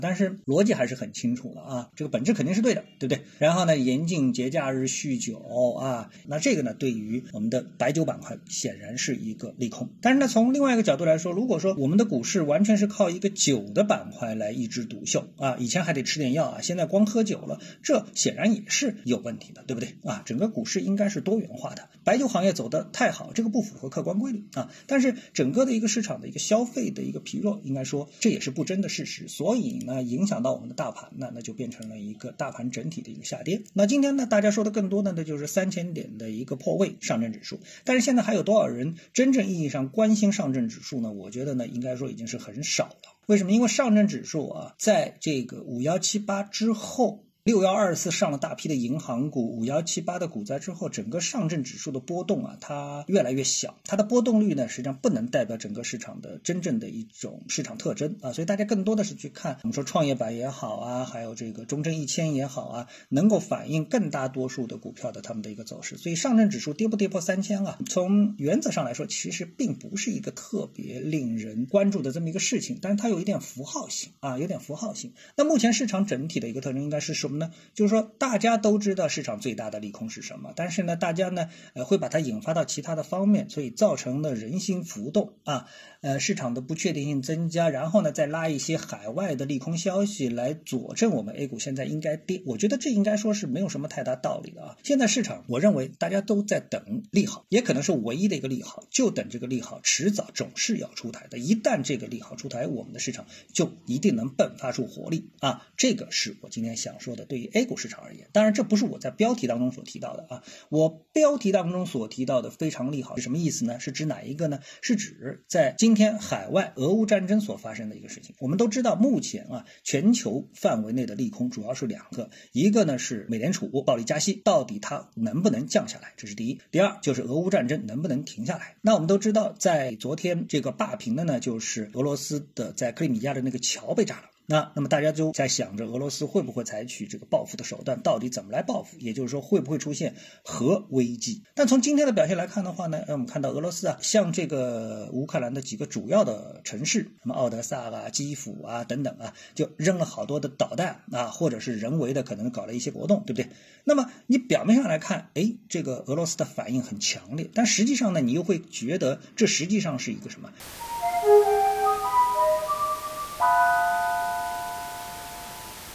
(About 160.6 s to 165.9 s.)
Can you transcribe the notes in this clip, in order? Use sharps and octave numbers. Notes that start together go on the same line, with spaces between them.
A#5
F5
G#4
G5
D#6
B5
D#5
D6
F5 A5 B5 D#6 F#6